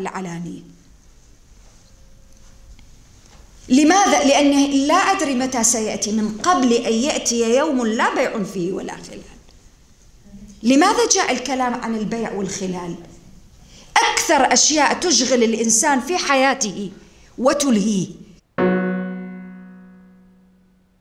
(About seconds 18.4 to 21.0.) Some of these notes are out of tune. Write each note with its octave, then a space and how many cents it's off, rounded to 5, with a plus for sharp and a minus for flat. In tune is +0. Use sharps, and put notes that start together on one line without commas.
F#3 +0 B3 +0 F#4 -40